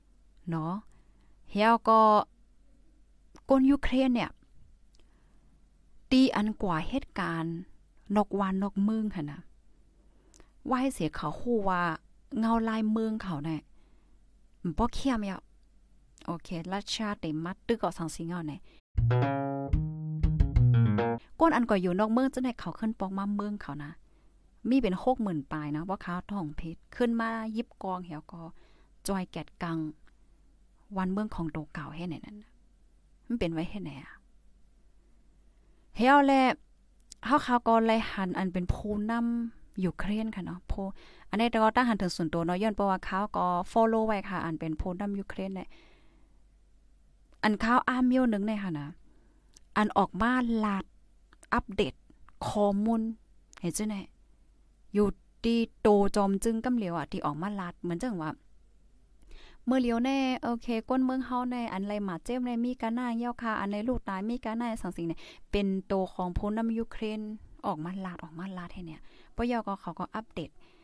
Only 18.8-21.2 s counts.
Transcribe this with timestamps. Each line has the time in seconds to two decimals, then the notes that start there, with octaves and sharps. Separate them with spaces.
18.97 A#2
19.10 B2
19.22 C#3
19.73 D#3
20.23 D#3
20.40 C#3
20.56 B2
20.73 A#2
20.85 G#2
20.98 A#2